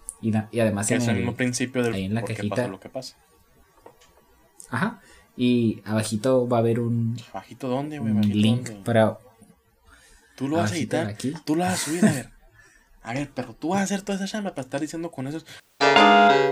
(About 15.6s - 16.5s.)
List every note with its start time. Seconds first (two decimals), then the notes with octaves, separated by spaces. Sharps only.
15.81 C#3 A#3 A4 C#5 D5 E5
15.96 G#3 D4 D#4 A#4 B4 F5
16.29 C#3 G4 B4